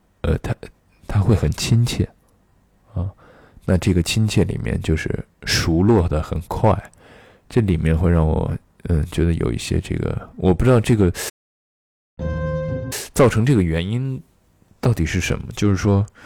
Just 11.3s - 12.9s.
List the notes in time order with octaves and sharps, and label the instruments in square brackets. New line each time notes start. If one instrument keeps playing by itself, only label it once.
[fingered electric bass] A1 D#2 D#3 [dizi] C5
[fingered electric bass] G#2 B2 C4